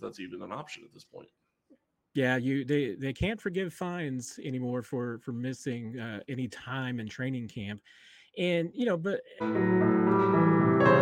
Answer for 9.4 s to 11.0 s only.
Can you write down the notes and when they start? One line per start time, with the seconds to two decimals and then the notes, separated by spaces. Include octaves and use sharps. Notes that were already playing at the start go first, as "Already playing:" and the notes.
Already playing: A2 B4
9.55 F#3
9.81 A2
10.07 G3
10.33 E3
10.59 C3
10.80 C#5
10.86 C#3 C5